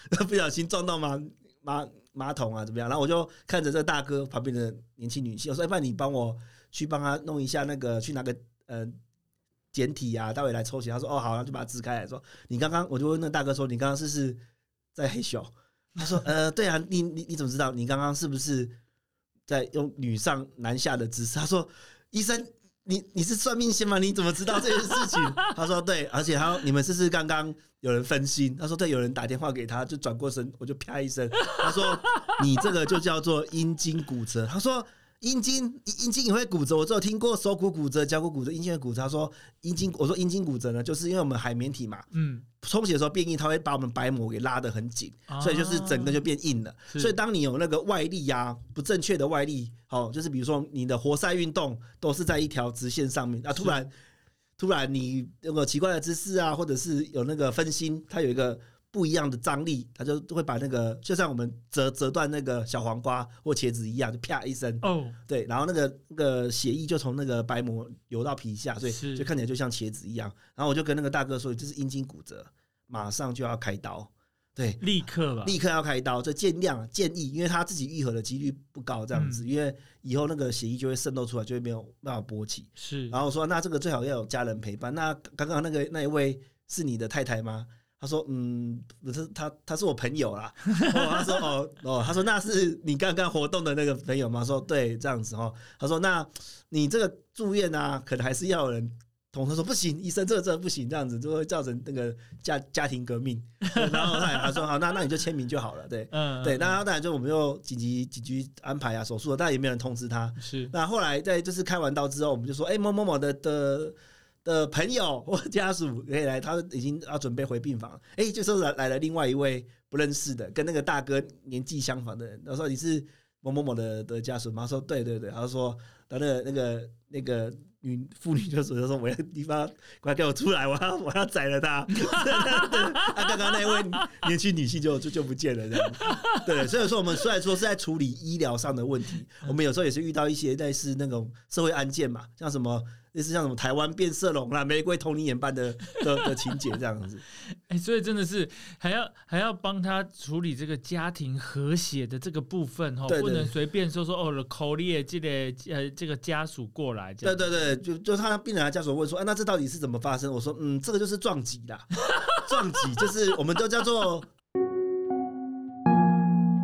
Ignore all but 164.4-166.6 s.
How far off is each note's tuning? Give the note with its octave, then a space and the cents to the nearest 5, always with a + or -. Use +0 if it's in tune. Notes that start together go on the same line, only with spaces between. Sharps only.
C#4 -35 F#4 +0
C4 +0 F#5 -15
F3 -5 A#3 +0 G#5 +0